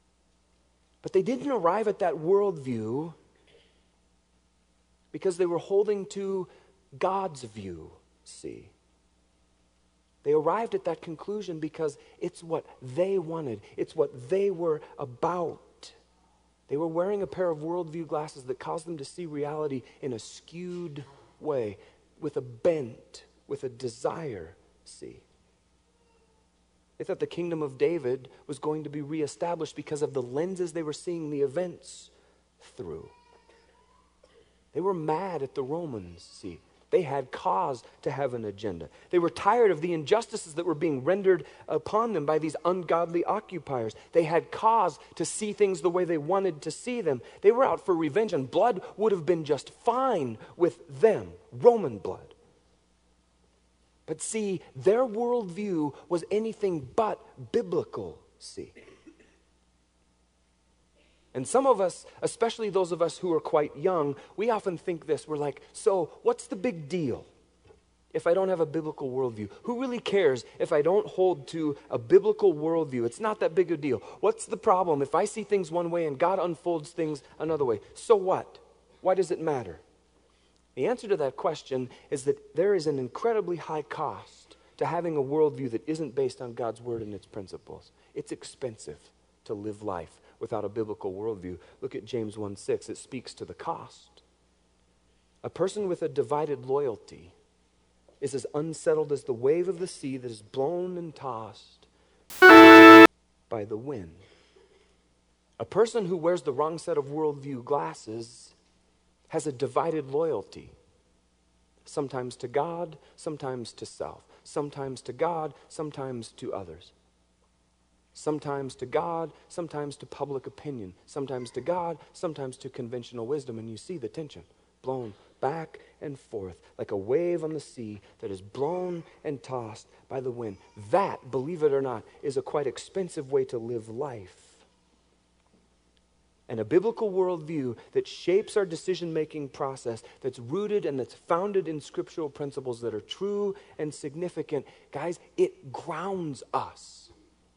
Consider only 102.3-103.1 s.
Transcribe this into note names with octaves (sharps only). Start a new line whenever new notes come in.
F#4
E4 A4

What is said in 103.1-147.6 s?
by the wind. A person who wears the wrong set of worldview glasses has a divided loyalty, sometimes to God, sometimes to self, sometimes to God, sometimes to others sometimes to God, sometimes to public opinion, sometimes to God, sometimes to conventional wisdom. And you see the tension blown back and forth like a wave on the sea that is blown and tossed by the wind. That, believe it or not, is a quite expensive way to live life. And a biblical worldview that shapes our decision making process, that's rooted and that's founded in scriptural principles that are true and significant, guys, it grounds us.